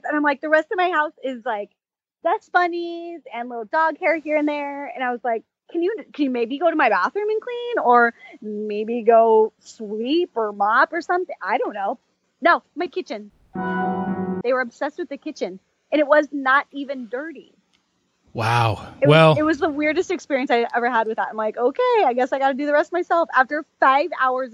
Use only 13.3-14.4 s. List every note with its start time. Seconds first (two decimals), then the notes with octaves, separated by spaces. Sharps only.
13.55 F#3 E4 B4 F#5
13.81 G3
14.08 F#3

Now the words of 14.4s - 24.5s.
They were obsessed with the kitchen. And it was not even dirty. wow. It well, was, it was the weirdest experience I ever had with that. I'm like, okay, I guess I got to do the rest myself after five hours